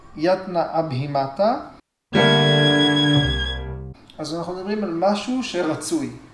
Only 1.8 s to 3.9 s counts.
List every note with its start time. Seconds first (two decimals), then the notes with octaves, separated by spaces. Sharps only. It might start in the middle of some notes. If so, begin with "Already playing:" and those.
2.15 D3 G3 A3 A#3 G#6
3.20 C2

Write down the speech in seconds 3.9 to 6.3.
אז אנחנו מדברים על משהו שרצוי,